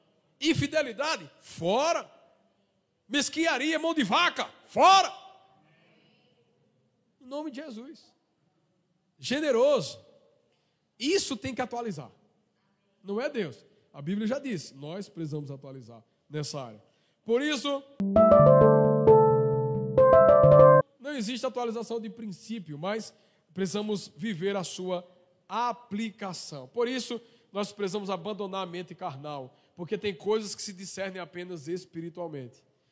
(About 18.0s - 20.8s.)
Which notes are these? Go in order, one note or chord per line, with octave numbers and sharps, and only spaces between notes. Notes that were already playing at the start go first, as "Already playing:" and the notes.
Already playing: G3
A3 E5
D5
D3
C5
A3 A4
A3
C3 A4
C3
C3
G3
G3 C5
E5
G3
D5
D3 C5
D5
C5